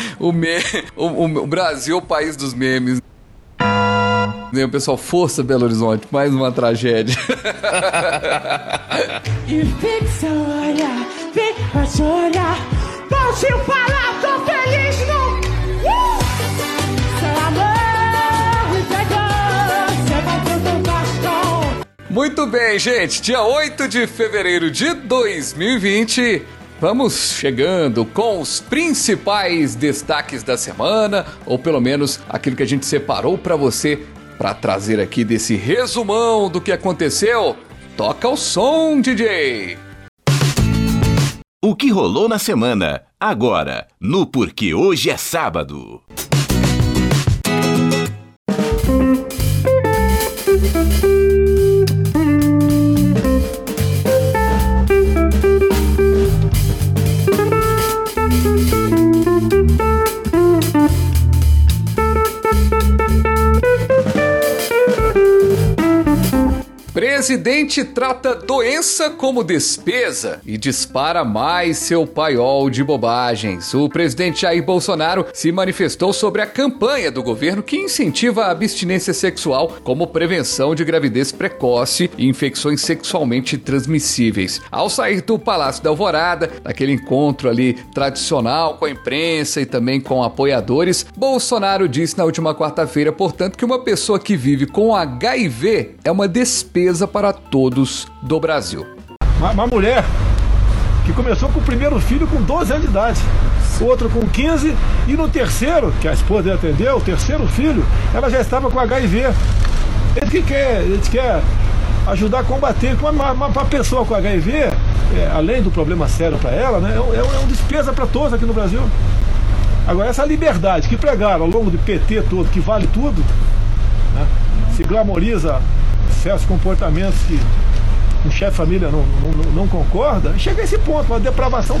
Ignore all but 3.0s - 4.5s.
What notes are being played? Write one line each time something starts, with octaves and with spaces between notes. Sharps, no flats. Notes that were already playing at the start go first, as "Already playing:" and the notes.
D#2 G#2 B4 F5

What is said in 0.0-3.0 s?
o, me, o, o, o Brasil é o país dos memes,